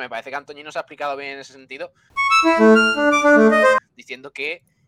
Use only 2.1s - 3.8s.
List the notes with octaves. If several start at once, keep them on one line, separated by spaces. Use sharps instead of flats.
C#6
E6
E4
A3
F6
D4
D6
D4
A3
D#5
C5